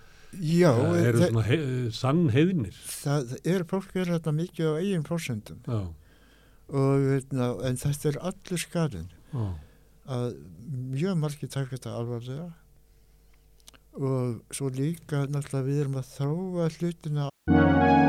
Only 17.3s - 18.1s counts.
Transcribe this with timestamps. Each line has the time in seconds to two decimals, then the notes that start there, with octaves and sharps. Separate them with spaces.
17.47 F2 D#3 A#3 C#4 F#5
17.64 F#5
17.81 G#5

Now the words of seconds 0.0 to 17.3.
Já, það eru það, svona hei, sann heiðnir. það, er fólk er þetta mikið á eigin prósendum Já, og veitna, en þetta er allir skarinn að mjög margir taka þetta alvarlega og svo líka náttúrulega við erum að þróa hlutina